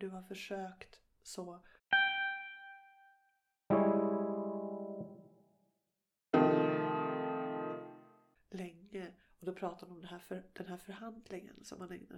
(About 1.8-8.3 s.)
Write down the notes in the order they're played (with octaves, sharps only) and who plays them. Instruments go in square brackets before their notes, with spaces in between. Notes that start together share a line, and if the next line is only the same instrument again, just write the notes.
[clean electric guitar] G5
[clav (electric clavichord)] G3 G#3 E4 G#4 C#5
[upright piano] C3 D#3 F3 A3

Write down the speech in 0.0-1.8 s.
du har försökt så